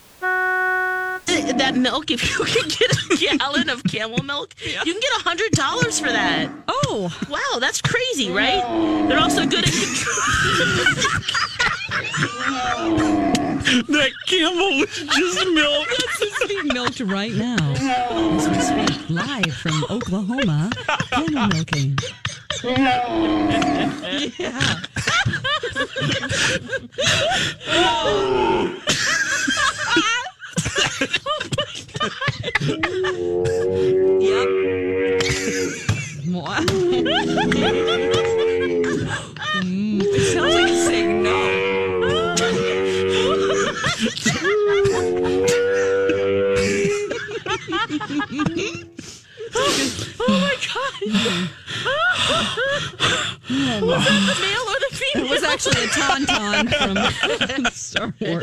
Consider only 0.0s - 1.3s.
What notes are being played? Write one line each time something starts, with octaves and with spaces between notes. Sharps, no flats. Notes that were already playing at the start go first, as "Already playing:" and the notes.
F#4